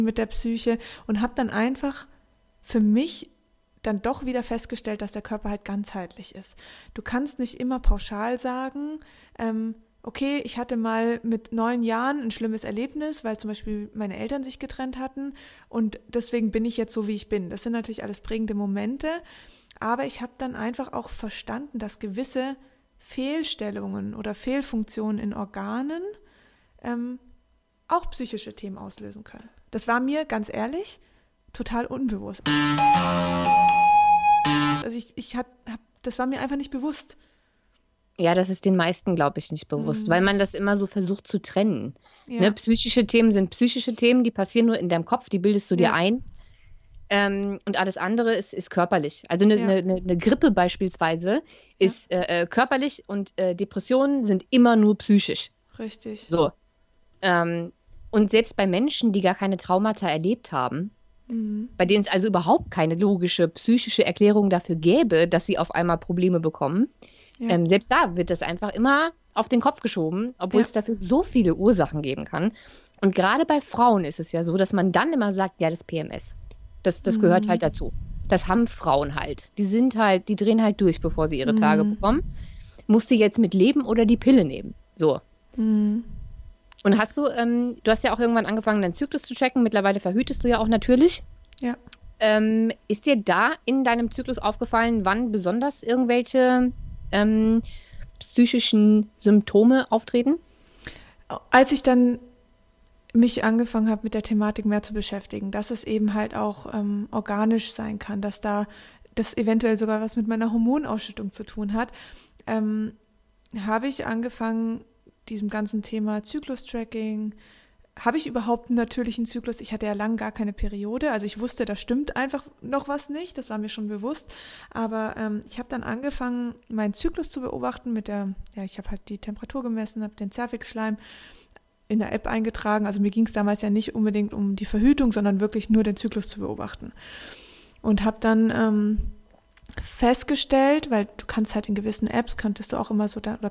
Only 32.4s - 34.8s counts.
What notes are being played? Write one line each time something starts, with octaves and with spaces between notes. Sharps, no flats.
D3
G#5
F2
G#5
G#5
D3